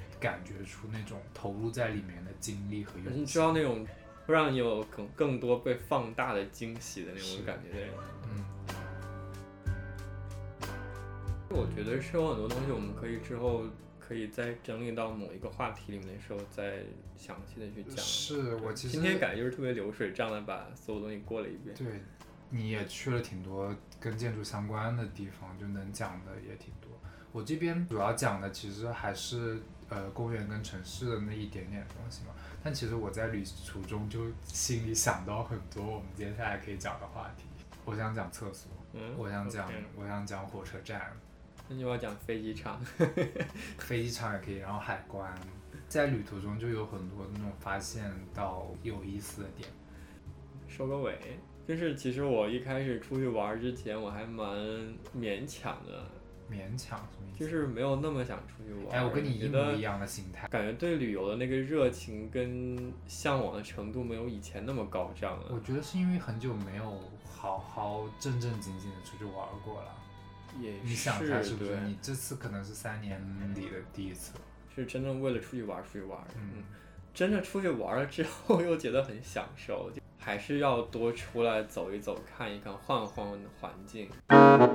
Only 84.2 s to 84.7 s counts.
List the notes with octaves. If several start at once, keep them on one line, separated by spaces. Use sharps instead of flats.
C#3 A#3 D#4 A#4 C#5
B2